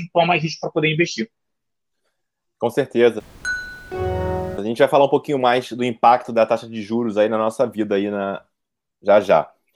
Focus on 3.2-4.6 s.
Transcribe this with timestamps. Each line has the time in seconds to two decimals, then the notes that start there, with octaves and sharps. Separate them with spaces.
3.45 F#6
3.92 E2 G#2 D3 F#3 G#3 F#4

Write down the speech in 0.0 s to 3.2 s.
que tomar mais risco para poder investir. Com certeza.